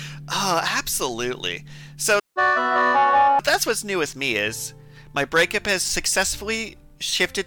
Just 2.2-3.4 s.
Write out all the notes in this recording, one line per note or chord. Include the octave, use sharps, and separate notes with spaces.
F#4 D5
B3 E5
F#4 D5
C#4 C#5
C#4 D5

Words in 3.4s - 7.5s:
that's what's new with me is my breakup has successfully shifted